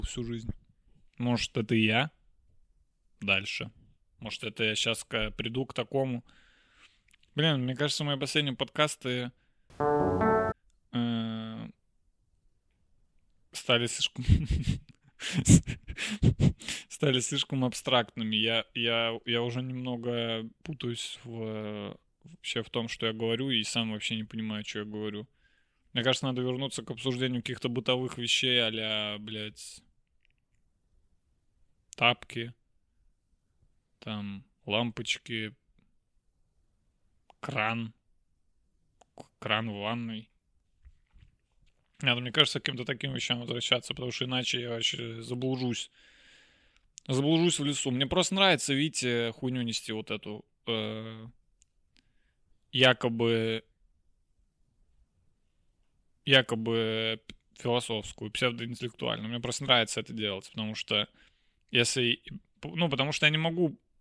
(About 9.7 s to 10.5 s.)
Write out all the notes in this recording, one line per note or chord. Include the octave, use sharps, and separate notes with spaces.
D3
F#2
A3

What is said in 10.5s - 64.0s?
э, стали слишком... стали слишком абстрактными. Я, я, я уже немного путаюсь в, вообще в том, что я говорю, и сам вообще не понимаю, что я говорю. Мне кажется, надо вернуться к обсуждению каких-то бытовых вещей, а блядь, тапки, там, лампочки, кран, кран в ванной. Надо, мне кажется, к каким-то таким вещам возвращаться, потому что иначе я вообще заблужусь. Заблужусь в лесу. Мне просто нравится, видите, хуйню нести вот эту. Э, якобы якобы философскую, псевдоинтеллектуальную. Мне просто нравится это делать, потому что если... Ну, потому что я не могу